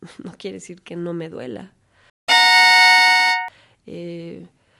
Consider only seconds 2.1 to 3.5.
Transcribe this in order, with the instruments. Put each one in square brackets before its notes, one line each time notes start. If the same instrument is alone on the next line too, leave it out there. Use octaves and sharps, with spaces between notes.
[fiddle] F#5 A#5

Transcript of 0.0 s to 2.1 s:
no quiere decir que no me duela.